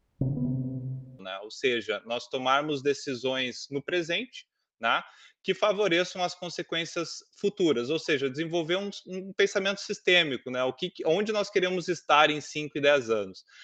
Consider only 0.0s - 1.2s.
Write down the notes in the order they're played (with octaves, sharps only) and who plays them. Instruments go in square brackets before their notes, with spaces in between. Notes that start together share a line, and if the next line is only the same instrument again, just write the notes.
[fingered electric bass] C3
D3
B3
C3